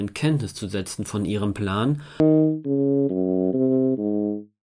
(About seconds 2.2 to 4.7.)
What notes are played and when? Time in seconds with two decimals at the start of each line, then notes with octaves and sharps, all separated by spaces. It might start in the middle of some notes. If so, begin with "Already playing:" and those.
Already playing: D#3
2.65 C#3
3.09 F#2
3.53 C3
3.97 G#2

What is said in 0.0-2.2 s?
in Kenntnis zu setzen von Ihrem Plan